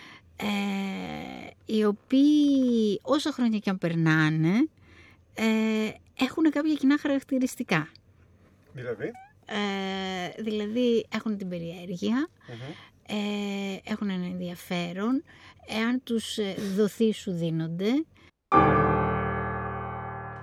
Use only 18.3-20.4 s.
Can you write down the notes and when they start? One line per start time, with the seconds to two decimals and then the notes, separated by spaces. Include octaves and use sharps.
18.52 D#1 D#2 D3 G5 D6